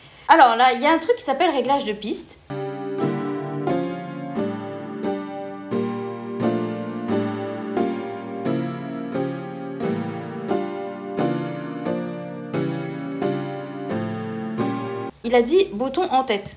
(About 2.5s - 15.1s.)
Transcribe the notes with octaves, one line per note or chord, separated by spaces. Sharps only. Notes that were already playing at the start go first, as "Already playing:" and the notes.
Already playing: C#3 G3 D4 G4
D3 G3 A#3 E4 G4
F3 C#4 F4
A2 G3 D4
G3 D4 G4
A#2 G3 A#3
A#2 F3 A3 D4 F4
A2 G3 D4
G3 A#3 C#4 F4
C#3 F3 A#3 E4
C#3 F3 C#4 G4
A2 E3 G3 A#3
G3 D4 F4
C#3 E3 A#3 D4 F4
F3 A#3 D4
C#3 E3 G3 C#4
C#3 G3 D4 F4
A2 F3 A3
A#2 G3 C#4 G4